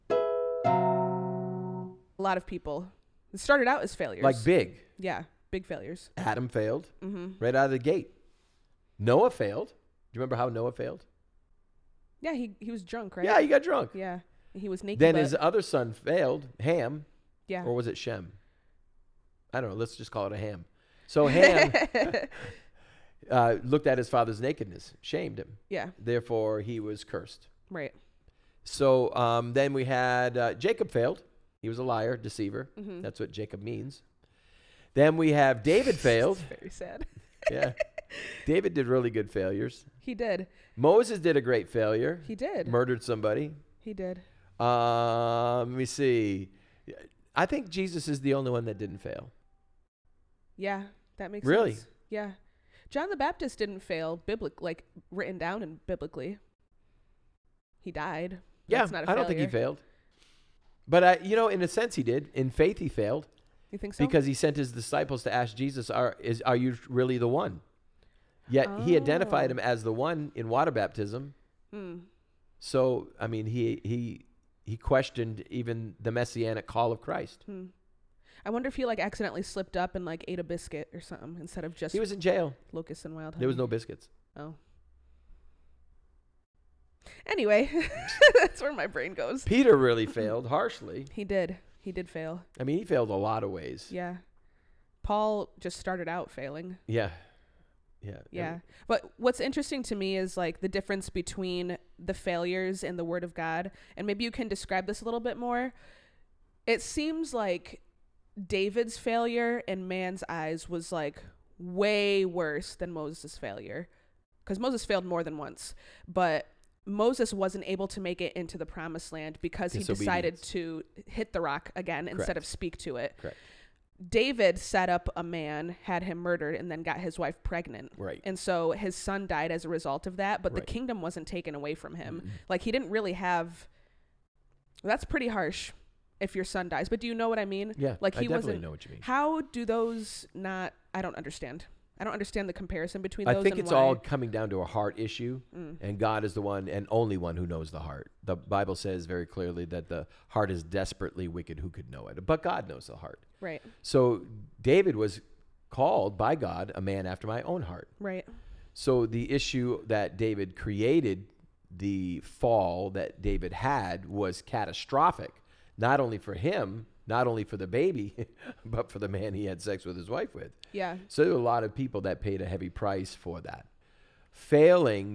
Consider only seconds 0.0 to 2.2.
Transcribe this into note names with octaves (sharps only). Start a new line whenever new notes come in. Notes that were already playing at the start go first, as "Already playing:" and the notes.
G#4 B4 E5
C3 F#3 E5 F5